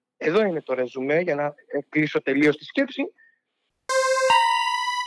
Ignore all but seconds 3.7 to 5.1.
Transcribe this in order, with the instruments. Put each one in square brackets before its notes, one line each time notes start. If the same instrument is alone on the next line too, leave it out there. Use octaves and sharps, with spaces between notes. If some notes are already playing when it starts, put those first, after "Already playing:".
[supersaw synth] C5
[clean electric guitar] A#5 [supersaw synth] B5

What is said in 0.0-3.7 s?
Εδώ είναι το ρεζουμέ για να κλείσω τελείως τη σκέψη.